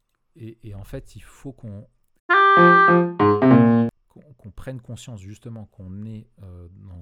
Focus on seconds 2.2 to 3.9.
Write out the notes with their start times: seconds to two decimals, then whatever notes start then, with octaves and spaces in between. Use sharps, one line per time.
2.30 F4
2.34 G4
2.57 F3
2.88 F3
3.19 G#2
3.42 C3
3.51 A#2